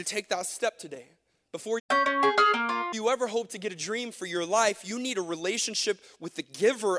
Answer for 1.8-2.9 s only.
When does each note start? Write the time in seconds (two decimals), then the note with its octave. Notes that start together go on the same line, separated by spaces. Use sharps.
1.90 C#4 G6
2.06 C#4
2.23 G#4
2.38 G#4 F6
2.54 A#3
2.69 F4